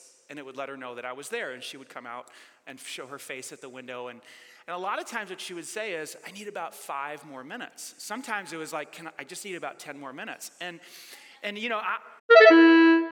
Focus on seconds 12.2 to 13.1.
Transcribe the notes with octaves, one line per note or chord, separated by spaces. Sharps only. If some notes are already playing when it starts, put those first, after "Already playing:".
A#4
E5
A4
E5
E4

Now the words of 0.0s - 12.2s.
and it would let her know that I was there. And she would come out and show her face at the window. And, and a lot of times, what she would say is, I need about five more minutes. Sometimes it was like, Can I, I just need about 10 more minutes. And, and you know, I,